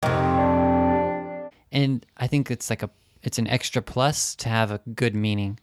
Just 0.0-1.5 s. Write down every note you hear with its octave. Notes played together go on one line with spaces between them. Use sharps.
F2 C3 D#3
D4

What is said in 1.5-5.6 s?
and I think it's like a it's an extra plus to have a good meaning.